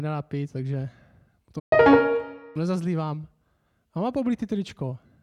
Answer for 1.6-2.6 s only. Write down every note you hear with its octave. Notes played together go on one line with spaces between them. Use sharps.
D#5
A#4
C#4
A#4